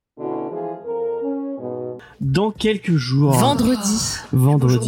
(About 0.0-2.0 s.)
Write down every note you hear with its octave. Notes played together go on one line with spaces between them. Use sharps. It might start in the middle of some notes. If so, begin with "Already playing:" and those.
B2 D3 B3 C#4 E4 F#4
E3 F3 G#3 F4 G#4
F2 A#4
C#4
G#2 B2